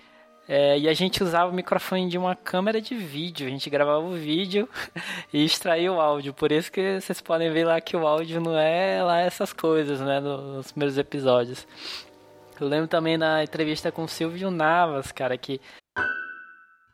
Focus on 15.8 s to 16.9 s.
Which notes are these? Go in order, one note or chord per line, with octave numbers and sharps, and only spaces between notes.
E6 F#6 G6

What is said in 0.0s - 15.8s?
É, e a gente usava o microfone de uma câmera de vídeo. A gente gravava o vídeo e extraía o áudio. Por isso que vocês podem ver lá que o áudio não é lá essas coisas, né? Nos primeiros episódios. Eu lembro também na entrevista com o Silvio Navas, cara, que